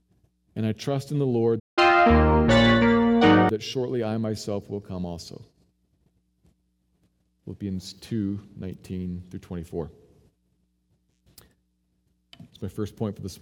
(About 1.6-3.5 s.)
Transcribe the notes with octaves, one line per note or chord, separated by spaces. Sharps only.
F4 D#5 F5 G5 C6 E6
D#2 A#3
A#1 A#2 C#5 F#6 A6 B6
A#3
G#2 F#3 D#4 A#4 D5 F#5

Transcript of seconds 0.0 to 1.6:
and I trust in the Lord